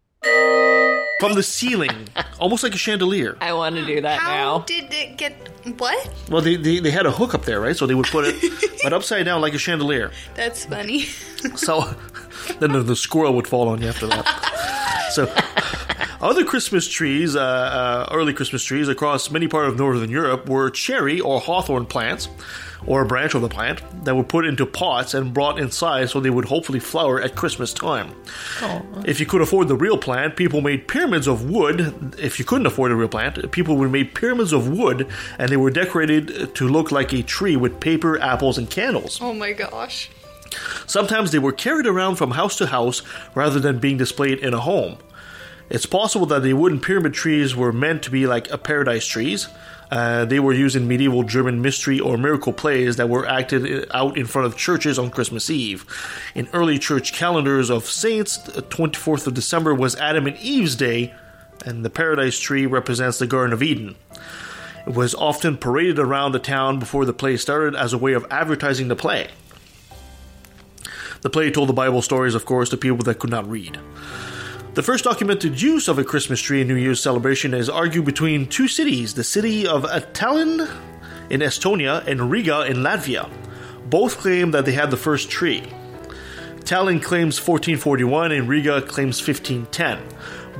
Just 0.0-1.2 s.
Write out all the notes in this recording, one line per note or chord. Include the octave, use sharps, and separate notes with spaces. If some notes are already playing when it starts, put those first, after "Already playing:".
C4 A#4 D5 D#5 A#6 B6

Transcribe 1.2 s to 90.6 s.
from the ceiling, almost like a chandelier. I want to do that How now. did it get what? Well, they, they, they had a hook up there, right? So they would put it, but upside down like a chandelier. That's funny. So then the, the squirrel would fall on you after that. So other Christmas trees, uh, uh, early Christmas trees across many parts of northern Europe were cherry or hawthorn plants, or a branch of the plant that were put into pots and brought inside so they would hopefully flower at Christmas time. If you could afford the real plant, people made pyramids of wood. If you couldn't afford a real plant, people would make pyramids of wood and they were decorated to look like a tree with paper, apples, and candles. oh my gosh. Sometimes they were carried around from house to house rather than being displayed in a home. It's possible that the wooden pyramid trees were meant to be like a paradise trees. Uh, they were used in medieval German mystery or miracle plays that were acted out in front of churches on Christmas Eve. In early church calendars of saints, the 24th of December was Adam and Eve's day, and the paradise tree represents the Garden of Eden. It was often paraded around the town before the play started as a way of advertising the play. The play told the Bible stories, of course, to people that could not read. The first documented use of a Christmas tree in New Year's celebration is argued between two cities the city of Tallinn in Estonia and Riga in Latvia. Both claim that they had the first tree. Tallinn claims 1441 and Riga claims 1510.